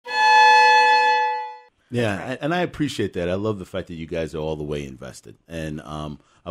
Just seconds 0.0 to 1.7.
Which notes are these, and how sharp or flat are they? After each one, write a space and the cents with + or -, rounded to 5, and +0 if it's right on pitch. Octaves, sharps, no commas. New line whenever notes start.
B4 +0 A5 -35